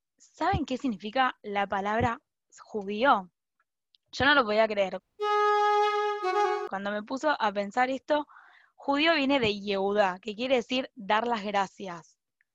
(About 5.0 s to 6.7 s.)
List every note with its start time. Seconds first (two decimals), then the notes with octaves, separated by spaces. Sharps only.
5.20 G#4
6.23 F#4
6.34 G#4
6.45 F#4